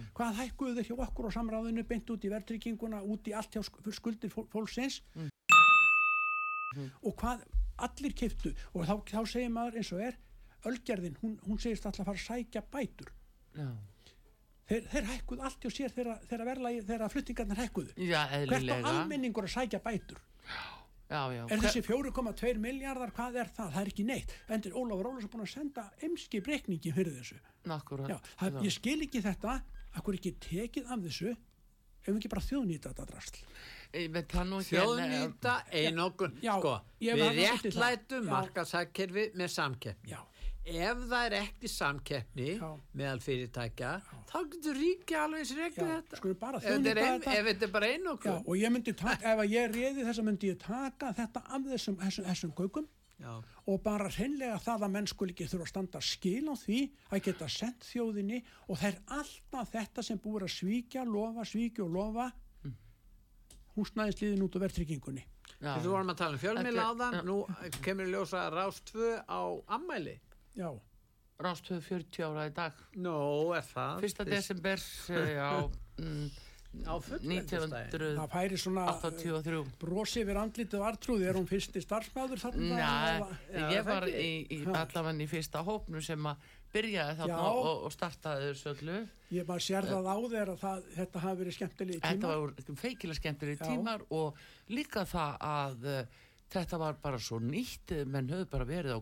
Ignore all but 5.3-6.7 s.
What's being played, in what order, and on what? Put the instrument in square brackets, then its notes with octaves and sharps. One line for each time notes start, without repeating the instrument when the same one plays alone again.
[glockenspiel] D#6 E7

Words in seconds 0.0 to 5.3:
hvað hækkuðu þeir hjá okkur á samráðinu beint út í verðtrygginguna, út í allt hjá skuldir fól- fólksins?